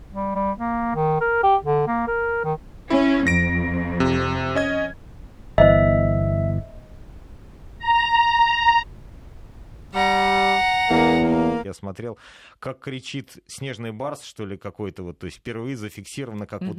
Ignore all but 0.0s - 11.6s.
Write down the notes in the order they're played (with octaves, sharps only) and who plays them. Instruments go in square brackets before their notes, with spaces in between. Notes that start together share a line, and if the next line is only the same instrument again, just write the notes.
[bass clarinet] G3
G3
A#3
D#3
A#4
G4
D3
A#3
A#4
D#3
[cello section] C#4 [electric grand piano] E4
[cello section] F2 [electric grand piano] A#6 D7
[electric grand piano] C3
C#4 D#5 G#6
[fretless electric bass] G1 E3 B3 [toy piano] C5 D#5 [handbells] E5
[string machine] A#5
[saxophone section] G3 [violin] F#5 A#5
[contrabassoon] E2 [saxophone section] G#3 A#3
[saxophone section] A#3